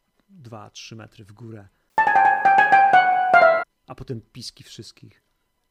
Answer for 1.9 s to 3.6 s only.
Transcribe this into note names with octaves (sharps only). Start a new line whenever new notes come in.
A5
G#5
G5
G#5
G5
G#5
G5
F#5
F5
E5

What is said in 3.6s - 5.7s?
a potem piski wszystkich.